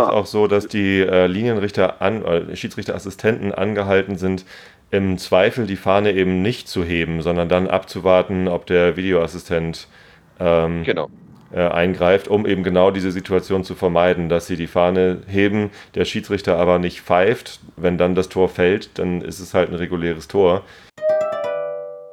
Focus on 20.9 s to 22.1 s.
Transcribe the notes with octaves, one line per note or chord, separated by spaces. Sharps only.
D#5
G4
E5
D5
B4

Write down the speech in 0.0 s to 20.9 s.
das auch so, dass die äh, Linienrichter, an, äh, Schiedsrichterassistenten angehalten sind, im Zweifel die Fahne eben nicht zu heben, sondern dann abzuwarten, ob der Videoassistent ähm, Genau. äh, eingreift, um eben genau diese Situation zu vermeiden, dass sie die Fahne heben, der Schiedsrichter aber nicht pfeift. Wenn dann das Tor fällt, dann ist es halt ein reguläres Tor.